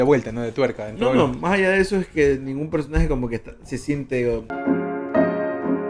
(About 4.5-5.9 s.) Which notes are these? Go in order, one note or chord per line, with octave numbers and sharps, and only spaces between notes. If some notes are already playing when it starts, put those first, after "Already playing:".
Already playing: F3 G#3 C#4 F5
F3 G#3 C#4
F3 G#3 C#4 D#5
F3 G#3 C#4